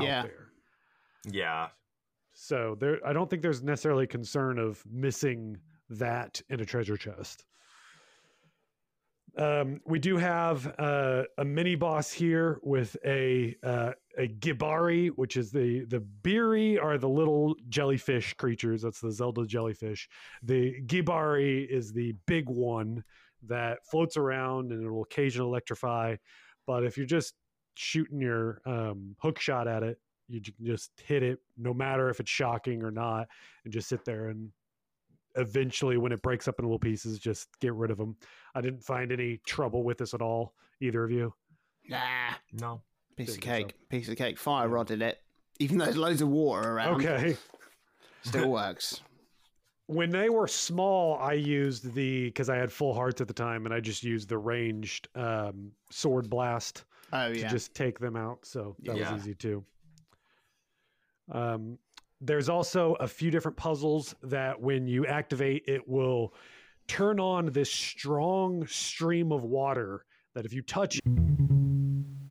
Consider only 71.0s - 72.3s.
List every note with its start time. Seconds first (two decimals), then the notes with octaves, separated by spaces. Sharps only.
71.06 B2
71.17 E2
71.28 D3
71.39 C#3
71.50 C#3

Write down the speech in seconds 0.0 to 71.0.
Yeah. there. Yeah. So there, I don't think there's necessarily a concern of missing that in a treasure chest. Um, we do have uh, a mini boss here with a uh, a Gibari, which is the the Biri are the little jellyfish creatures. That's the Zelda jellyfish. The Gibari is the big one that floats around and it will occasionally electrify. But if you're just shooting your um, hook shot at it, you can just hit it, no matter if it's shocking or not, and just sit there and eventually, when it breaks up in little pieces, just get rid of them. I didn't find any trouble with this at all. Either of you? Nah. No. Piece of Didn't think cake. Piece of cake. Fire rod in it. Even though there's loads of water around. Okay. Still works. when they were small, I used the because I had full hearts at the time, and I just used the ranged um, sword blast Oh to just take them out. So that Yeah. was easy too. Um, there's also a few different puzzles that when you activate, it will turn on this strong stream of water that if you touch